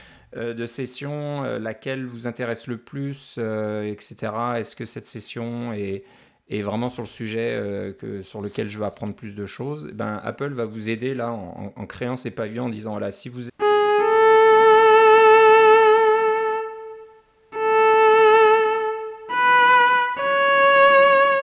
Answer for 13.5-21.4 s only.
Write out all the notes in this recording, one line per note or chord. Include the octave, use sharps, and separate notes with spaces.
G#4
A4
A4
B4
C#5